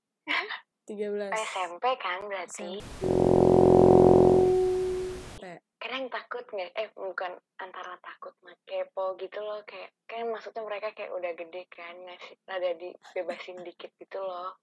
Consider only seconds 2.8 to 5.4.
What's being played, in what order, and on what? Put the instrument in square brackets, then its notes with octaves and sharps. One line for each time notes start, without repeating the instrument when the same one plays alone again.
[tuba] F1 [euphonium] F#4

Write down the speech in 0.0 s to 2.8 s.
13 SMP kan berarti.